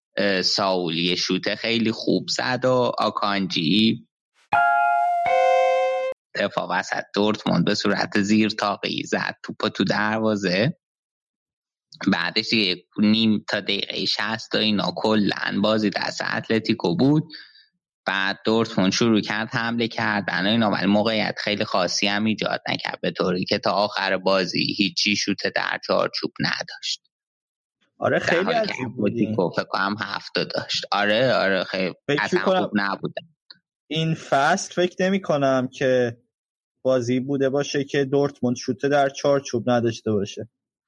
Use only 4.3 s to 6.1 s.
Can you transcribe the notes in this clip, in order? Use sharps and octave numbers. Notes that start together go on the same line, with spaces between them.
F5 G#5 F6
C5 F#5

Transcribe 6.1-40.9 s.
دفاع وسط دورتموند به صورت زیر تاقی زد توپ تو دروازه. بعدش دیگه نیم تا دقیقه 60 تا اینا کلا بازی دست اتلتیکو بود. بعد دورتموند شروع کرد حمله کردن و اینا ولی موقعیت خیلی خاصی هم ایجاد نکرد به طوری که تا آخر بازی هیچی شوت در چارچوب نداشت. آره خیلی عجیب بود این. اتلتیکو فکر کنم هفته داشت. آره آره خیلی اصلا خوب نبودن این فصل فکر نمی کنم که بازی بوده باشه که دورتموند شوته در چارچوب نداشته باشه.